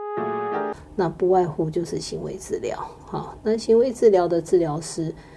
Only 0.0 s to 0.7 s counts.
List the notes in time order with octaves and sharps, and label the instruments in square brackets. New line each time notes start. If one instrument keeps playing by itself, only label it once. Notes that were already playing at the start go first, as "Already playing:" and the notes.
Already playing: [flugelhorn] G#4
[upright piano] A#2 F#3 A3
A3 D4 G4 A#4